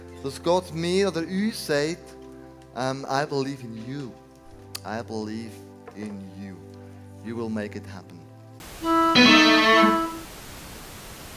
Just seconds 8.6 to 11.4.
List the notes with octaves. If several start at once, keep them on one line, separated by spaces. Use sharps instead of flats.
E4
B3
A3 D#4
E4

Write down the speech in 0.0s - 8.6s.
dass Gott mir oder uns sagt, um, I believe in you. I believe in you. You will make it happen.